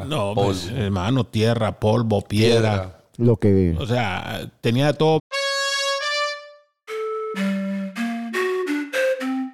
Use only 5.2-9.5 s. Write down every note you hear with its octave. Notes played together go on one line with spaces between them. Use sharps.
C#5
D5
A4
G3
A#3
F#4
D4
C5
C4